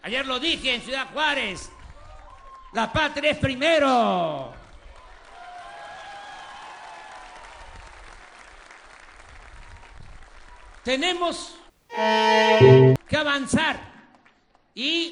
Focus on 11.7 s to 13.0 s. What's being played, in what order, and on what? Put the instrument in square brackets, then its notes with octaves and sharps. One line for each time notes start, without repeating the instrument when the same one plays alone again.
[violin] A3 A#4
[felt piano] C3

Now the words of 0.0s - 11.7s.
Ayer lo dije en Ciudad Juárez, la patria es primero. Tenemos